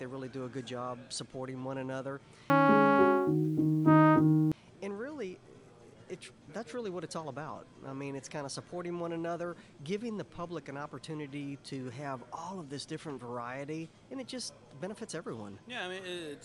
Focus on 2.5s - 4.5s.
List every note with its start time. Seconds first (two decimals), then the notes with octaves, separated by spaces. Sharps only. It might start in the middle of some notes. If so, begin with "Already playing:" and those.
Already playing: D#3 C#4
2.69 G#3
2.98 F#4
3.27 D#3
3.57 D#3
3.86 D#3 D#4
4.16 D#3